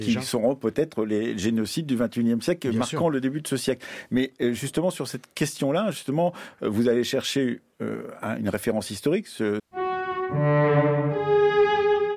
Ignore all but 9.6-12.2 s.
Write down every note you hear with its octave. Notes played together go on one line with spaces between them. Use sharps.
F#4
D3
G#4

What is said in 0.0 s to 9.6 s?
qui seront peut-être les génocides du XXIe siècle, marquant le début de ce siècle. Mais justement sur cette question-là, justement, vous allez chercher euh, une référence historique, ce,